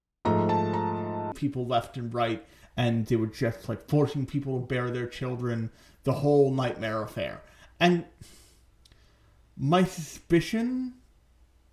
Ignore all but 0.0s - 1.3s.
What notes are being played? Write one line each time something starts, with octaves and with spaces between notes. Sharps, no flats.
G#2 F3 A3 A#5
A5
A#5